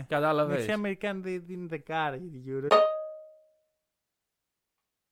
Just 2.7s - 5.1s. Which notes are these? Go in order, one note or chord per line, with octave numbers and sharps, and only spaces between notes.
C#5 D#5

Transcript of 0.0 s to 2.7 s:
Κατάλαβες. Εντάξει, οι Αμερικάνοι δεν δίνουν δεκάρα για την Euro.